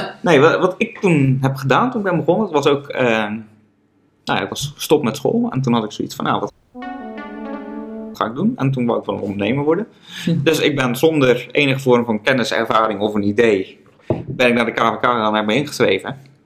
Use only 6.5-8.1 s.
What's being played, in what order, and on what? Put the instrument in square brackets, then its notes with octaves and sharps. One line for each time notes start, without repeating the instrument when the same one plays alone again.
[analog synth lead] B3
[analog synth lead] C#4 [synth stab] F#4
[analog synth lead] A3
[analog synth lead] G#3 [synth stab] D4
[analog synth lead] A3
[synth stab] C#4
[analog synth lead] G#3 [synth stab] D4
[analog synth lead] A3
A3